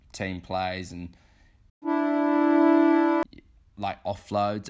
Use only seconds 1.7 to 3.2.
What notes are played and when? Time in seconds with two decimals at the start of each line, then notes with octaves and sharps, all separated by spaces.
1.84 D4 E4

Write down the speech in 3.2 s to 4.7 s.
like offloads.